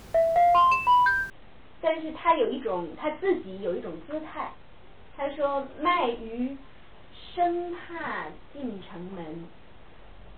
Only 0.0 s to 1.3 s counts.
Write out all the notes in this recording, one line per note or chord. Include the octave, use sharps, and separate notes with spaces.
E5
F5
C6
E7
B5
G6